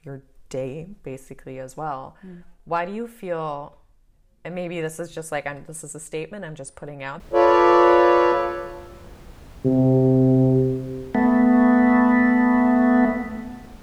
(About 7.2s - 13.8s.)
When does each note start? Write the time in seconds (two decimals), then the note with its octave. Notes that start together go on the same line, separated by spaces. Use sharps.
7.33 F4 A4 B4 C#5 D5
9.65 C3
11.15 A3 B3